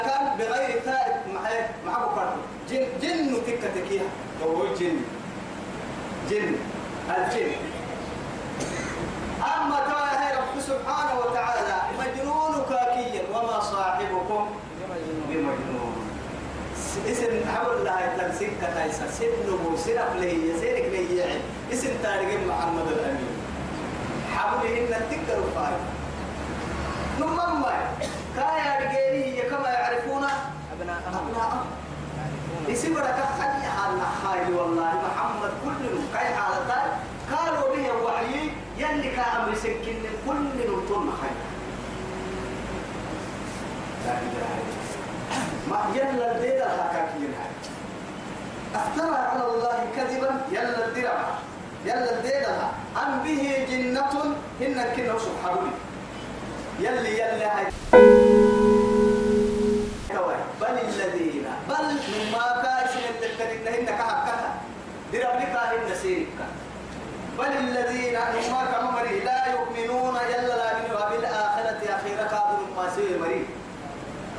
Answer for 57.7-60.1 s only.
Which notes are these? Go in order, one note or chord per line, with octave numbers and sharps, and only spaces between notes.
G#3 A#3 G#4 B4